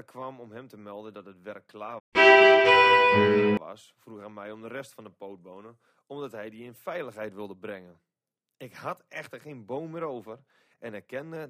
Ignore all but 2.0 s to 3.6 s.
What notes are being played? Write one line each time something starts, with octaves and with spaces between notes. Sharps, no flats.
E4 G4
B4
G#2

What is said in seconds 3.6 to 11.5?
was, vroeg hij mij om de rest van de pootbonen, omdat hij die in veiligheid wilde brengen. Ik had echter geen boom meer over en erkende